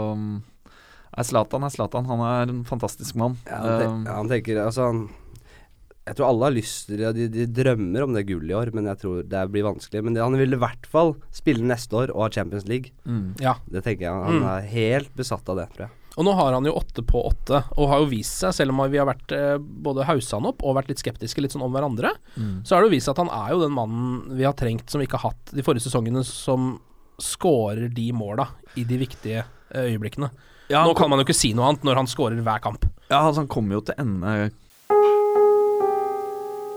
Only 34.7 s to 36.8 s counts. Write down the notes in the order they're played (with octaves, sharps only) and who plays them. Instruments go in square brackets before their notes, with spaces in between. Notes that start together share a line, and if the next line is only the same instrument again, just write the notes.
[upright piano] G#4
G#4
G4